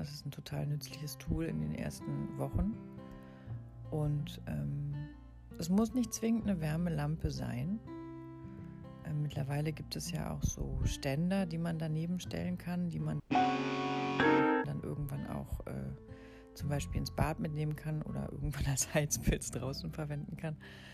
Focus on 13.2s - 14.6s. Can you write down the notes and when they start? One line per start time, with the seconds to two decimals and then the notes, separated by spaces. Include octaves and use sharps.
13.31 C#3 C4 F#4 F#5
14.20 C4 D#4 A4 A#4 G#6